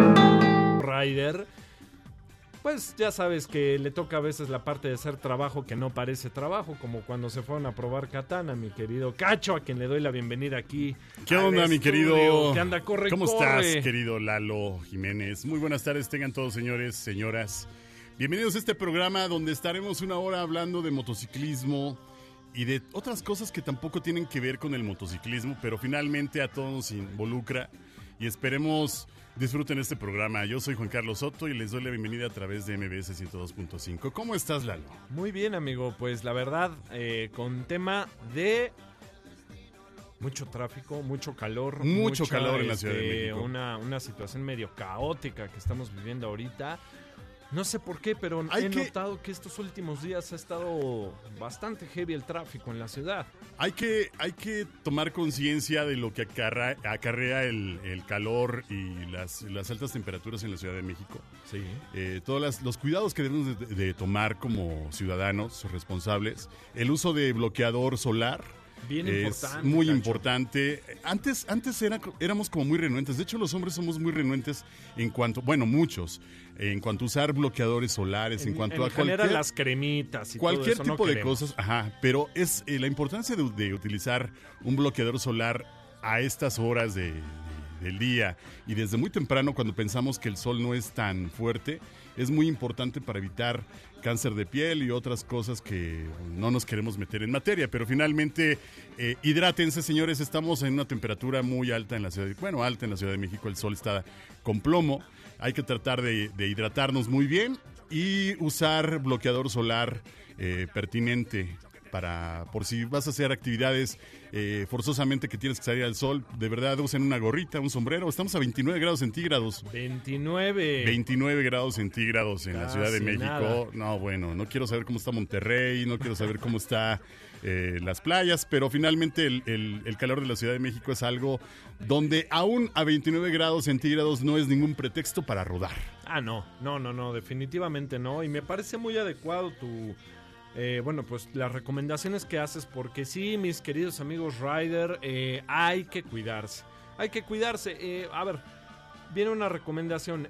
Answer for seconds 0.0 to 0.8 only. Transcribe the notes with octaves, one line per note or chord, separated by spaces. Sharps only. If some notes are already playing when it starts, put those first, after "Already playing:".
Already playing: A2 E3 G#3
G4
G4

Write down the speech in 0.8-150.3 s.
Ryder. Pues ya sabes que le toca a veces la parte de hacer trabajo que no parece trabajo, como cuando se fueron a probar Katana, mi querido Cacho, a quien le doy la bienvenida aquí. ¿Qué onda, mi querido? ¿Qué anda? Corre, ¿Cómo corre. estás, querido Lalo Jiménez? Muy buenas tardes, tengan todos, señores, señoras. Bienvenidos a este programa donde estaremos una hora hablando de motociclismo y de otras cosas que tampoco tienen que ver con el motociclismo, pero finalmente a todos nos involucra y esperemos disfruten este programa. Yo soy Juan Carlos Soto y les doy la bienvenida a través de MBS 102.5. ¿Cómo estás, Lalo? Muy bien, amigo. Pues la verdad, eh, con tema de mucho tráfico, mucho calor. Mucho mucha, calor en la Ciudad de este, México. Una, una situación medio caótica que estamos viviendo ahorita. No sé por qué, pero Hay he que- notado que estos últimos días ha estado bastante heavy el tráfico en la ciudad. Hay que, hay que tomar conciencia de lo que acarra- acarrea el, el calor y las, las altas temperaturas en la Ciudad de México. Sí. Eh, todos las- los cuidados que debemos de, de tomar como ciudadanos responsables. El uso de bloqueador solar. Bien es importante, muy importante. Antes, antes era, éramos como muy renuentes. De hecho, los hombres somos muy renuentes en cuanto, bueno, muchos, en cuanto a usar bloqueadores solares, en, cuanto a general, cualquier las cremitas y cualquier todo eso, tipo no de cosas, ajá, pero es eh, la importancia de, de utilizar un bloqueador solar a estas horas de- del día y desde muy temprano cuando pensamos que el sol no es tan fuerte, es muy importante para evitar cáncer de piel y otras cosas que no nos queremos meter en materia, pero finalmente eh, hidrátense señores, estamos en una temperatura muy alta en la ciudad, de, bueno, alta en la Ciudad de México, el sol está con plomo, hay que tratar de, hidratarnos muy bien y usar bloqueador solar eh, pertinente para por si vas a hacer actividades eh, forzosamente que tienes que salir al sol, de verdad usen una gorrita, un sombrero. Estamos a 29 grados centígrados. 29. 29 grados centígrados en la Ciudad de México. nada. No, bueno, no quiero saber cómo está Monterrey, no quiero saber cómo está eh, las playas, pero finalmente el, el- el calor de la Ciudad de México es algo donde aún a 29 grados centígrados no es ningún pretexto para rodar. Ah, no, no, no, no, definitivamente no. Y me parece muy adecuado tu, eh, bueno, pues las recomendaciones que haces, porque sí, mis queridos amigos Rider, eh, hay que cuidarse. Hay que cuidarse. Eh, a ver, viene una recomendación.